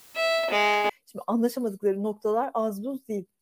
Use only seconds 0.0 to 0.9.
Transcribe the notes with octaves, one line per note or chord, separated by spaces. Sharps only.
E5
G#3